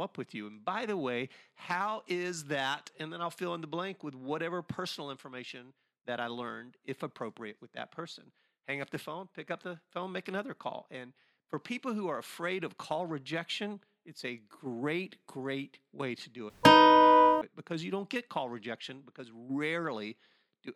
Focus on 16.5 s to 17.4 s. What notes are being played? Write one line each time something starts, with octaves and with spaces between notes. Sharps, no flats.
D#4 B4